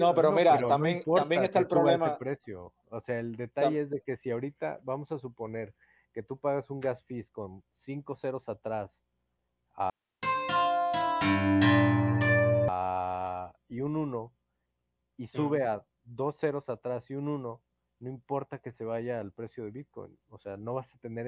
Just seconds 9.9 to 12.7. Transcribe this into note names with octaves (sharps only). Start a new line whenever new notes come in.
C5
F4
E4
G2
A#2
D5